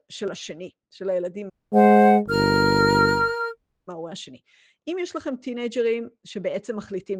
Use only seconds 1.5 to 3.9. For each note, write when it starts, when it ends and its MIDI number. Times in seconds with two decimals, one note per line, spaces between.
1.73 2.19 56
1.73 2.16 72
1.73 2.16 78
2.28 3.26 31
2.28 3.48 70
2.28 3.48 89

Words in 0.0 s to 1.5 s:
של השני, של הילדים